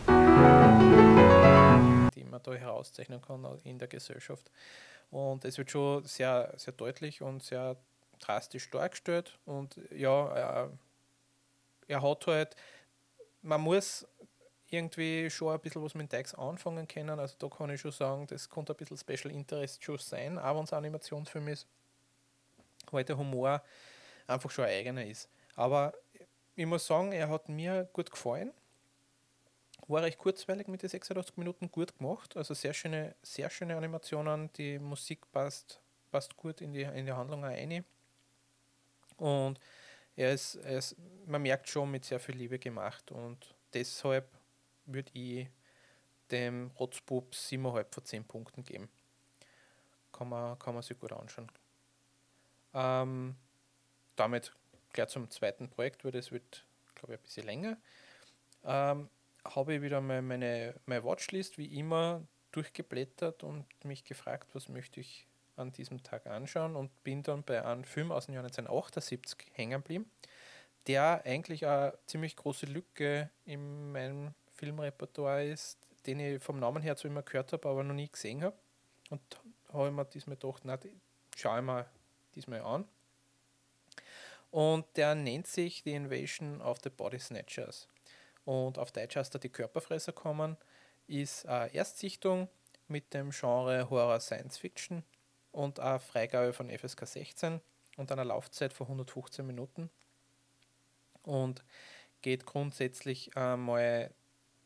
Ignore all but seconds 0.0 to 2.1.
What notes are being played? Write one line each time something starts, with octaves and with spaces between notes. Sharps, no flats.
E2 F#4
E4
C#3 E3 B3
F#5
A2 F#5
F#4
E3 A3
A4
F#2 B4
C#5
C#3 F#3 E5
B5
C#6
B2